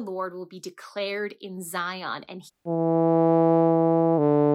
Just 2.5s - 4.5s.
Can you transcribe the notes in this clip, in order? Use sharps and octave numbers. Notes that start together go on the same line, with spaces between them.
E3
D3